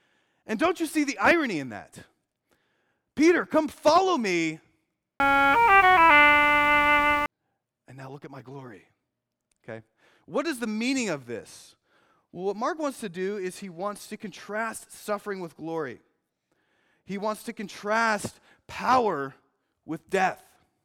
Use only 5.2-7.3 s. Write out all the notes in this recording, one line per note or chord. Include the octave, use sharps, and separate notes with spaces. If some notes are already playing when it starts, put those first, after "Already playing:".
Already playing: C#4
A#4
G4
F#4
E4
D4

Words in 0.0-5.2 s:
And don't you see the irony in that? Peter, come follow me,